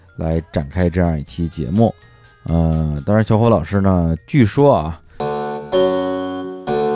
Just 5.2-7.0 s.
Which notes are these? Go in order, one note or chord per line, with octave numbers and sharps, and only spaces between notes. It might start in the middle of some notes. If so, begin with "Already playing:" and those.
Already playing: D2 D3
F#2 F#3
D2 D3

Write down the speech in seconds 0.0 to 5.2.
来展开这样一期节目。嗯，当然，小伙老师呢，据说啊，